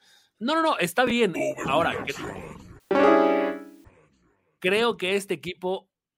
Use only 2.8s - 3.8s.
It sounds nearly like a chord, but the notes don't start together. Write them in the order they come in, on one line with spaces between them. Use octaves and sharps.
G3 C#4 D4 G#4 E4